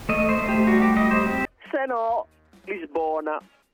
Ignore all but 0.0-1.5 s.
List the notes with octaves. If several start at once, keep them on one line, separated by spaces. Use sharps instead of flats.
A3 D#5
C5
A3
G4
G3 F#4
G4
G3 D#5
C5
C4 G4